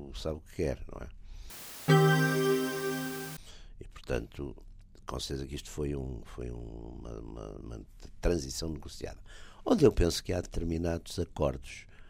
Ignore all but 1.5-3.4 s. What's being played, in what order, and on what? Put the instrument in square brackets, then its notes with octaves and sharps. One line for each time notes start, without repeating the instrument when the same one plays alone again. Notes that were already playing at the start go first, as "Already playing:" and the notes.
[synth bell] D#3 C4 G4 G6 G7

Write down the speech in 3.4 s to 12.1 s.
E, portanto, com certeza que isto foi, um, foi uma, uma, uma transição negociada, onde eu penso que há determinados acordos